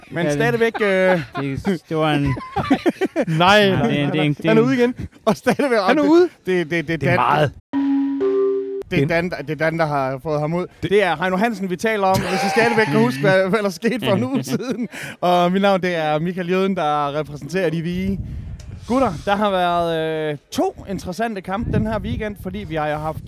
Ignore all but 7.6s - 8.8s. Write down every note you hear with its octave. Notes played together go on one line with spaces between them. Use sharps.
C#4
G4